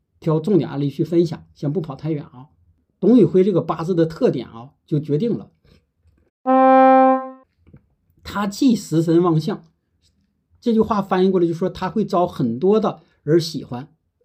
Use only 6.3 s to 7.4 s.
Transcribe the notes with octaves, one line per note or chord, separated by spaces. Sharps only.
C4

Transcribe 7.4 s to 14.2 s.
他既食神旺相，这句话翻译过来就说他会招很多的人喜欢，